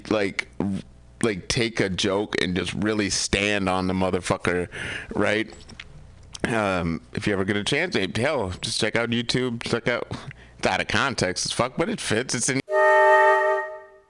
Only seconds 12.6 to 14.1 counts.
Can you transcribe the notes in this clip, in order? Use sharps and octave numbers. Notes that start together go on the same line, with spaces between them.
G4 A4 D#5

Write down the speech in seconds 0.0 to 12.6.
like like take a joke and just really stand on the motherfucker, right? Um, if you ever get a chance, hell, just check out YouTube. Check out. Out of context as fuck, but it fits. It's an